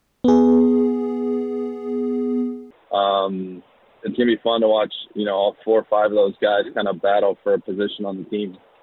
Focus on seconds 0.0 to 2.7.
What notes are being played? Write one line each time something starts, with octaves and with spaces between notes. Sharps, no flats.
B3 G#4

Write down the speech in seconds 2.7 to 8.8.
um, it's gonna be fun to watch. You know, all four or five of those guys kind of battle for a position on the team.